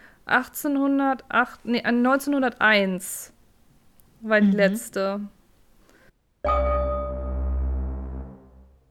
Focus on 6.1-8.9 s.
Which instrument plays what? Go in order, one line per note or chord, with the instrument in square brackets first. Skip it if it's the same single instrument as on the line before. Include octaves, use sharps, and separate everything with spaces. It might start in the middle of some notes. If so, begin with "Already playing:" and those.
[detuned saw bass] C2 [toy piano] D5 G#5 D#6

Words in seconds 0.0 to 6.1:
1808, nee, 1901 war die Mhm. letzte.